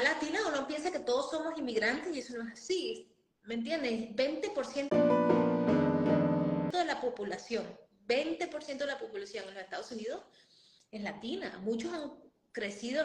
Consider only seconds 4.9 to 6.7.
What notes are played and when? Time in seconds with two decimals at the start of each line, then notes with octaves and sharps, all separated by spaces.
4.91 A#2 F3 B3 D4 D5
5.10 B4
5.29 A#2 F3 B3 D4 A#4
5.67 F2 D#3 G#3 B3 D4
6.06 F2 D#3 G#3 B3 D4